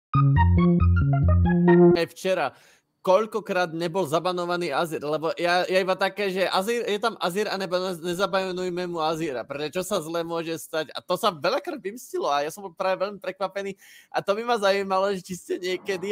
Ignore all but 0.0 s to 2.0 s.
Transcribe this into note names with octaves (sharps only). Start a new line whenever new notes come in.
C#3 D#6
F2 A#5
F3 C#6
F2 D#6
F6
C#3
F5
F2
D#5
F3 G#5
F4 A#5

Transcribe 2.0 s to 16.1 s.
aj včera koľkokrát nebol zabanovaný Azir, lebo ja, ja iba také, že Azir, je tam Azir a nebo nezabanujme mu Azira, pretože čo sa zle môže stať a to sa veľakrát vymstilo a ja som bol práve veľmi prekvapený a to by ma zajímalo, že či ste niekedy,